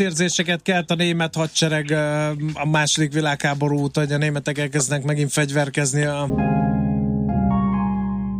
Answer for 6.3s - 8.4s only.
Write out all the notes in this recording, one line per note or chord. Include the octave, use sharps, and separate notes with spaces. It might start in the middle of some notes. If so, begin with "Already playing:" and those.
Already playing: D#2 C#3 G#3 C4
F5 G#5
C2 A#2 G3 F5 G#5
A#5 C#6
G#5 C6